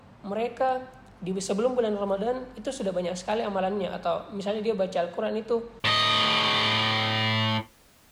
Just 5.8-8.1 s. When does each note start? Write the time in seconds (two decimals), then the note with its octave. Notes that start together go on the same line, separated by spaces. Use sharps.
5.85 A2 D#5